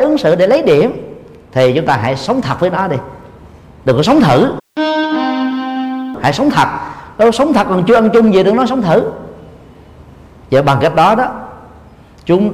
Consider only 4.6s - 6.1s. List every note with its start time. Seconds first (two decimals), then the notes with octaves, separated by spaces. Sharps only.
4.77 D#4
5.15 C4
5.54 C4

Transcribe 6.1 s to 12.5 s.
hãy sống thật. Đâu sống thật còn chưa ăn chung gì, đừng nói sống thử. Và bằng cách đó đó, chúng